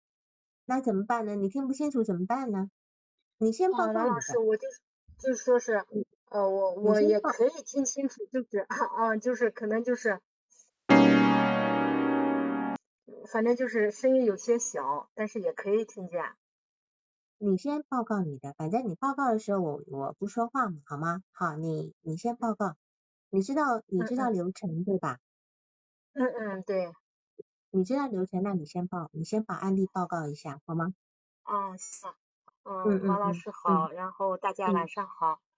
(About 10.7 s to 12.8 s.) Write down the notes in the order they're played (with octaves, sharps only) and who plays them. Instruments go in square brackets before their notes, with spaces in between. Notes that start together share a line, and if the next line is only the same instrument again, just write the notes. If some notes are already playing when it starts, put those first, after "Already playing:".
[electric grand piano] B2 G3 A#3 C#4 D#4 C7